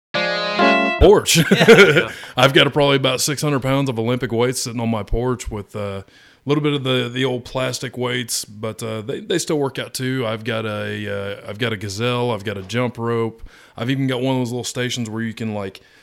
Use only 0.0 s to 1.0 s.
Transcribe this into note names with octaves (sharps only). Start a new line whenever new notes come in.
F3 G#3 D5
G3 A3 C#4 F4 E5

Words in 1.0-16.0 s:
porch. I've got probably about 600 pounds of Olympic weights sitting on my porch with uh, a little bit of the, the old plastic weights, but uh, they, they still work out too. I've got a uh, I've got a gazelle. I've got a jump rope. I've even got one of those little stations where you can like